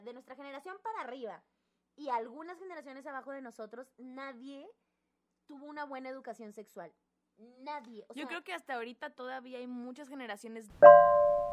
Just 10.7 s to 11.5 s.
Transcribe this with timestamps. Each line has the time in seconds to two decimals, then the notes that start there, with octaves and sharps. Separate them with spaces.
10.83 D5 F5 C6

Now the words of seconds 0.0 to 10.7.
de nuestra generación para arriba y algunas generaciones abajo de nosotros, nadie tuvo una buena educación sexual. Nadie. Yo creo que hasta ahorita todavía hay muchas generaciones